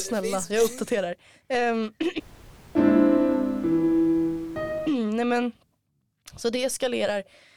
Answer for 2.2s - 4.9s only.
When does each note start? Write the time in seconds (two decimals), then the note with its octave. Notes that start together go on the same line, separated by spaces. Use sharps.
2.75 G#3 C4 D4 E4
3.63 E3
4.56 D#5